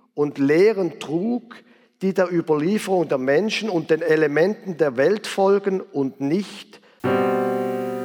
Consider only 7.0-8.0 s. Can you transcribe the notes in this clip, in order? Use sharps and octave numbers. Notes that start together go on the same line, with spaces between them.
B2 G3 C4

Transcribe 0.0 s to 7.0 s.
und leeren Trug, die der Überlieferung der Menschen und den Elementen der Welt folgen und nicht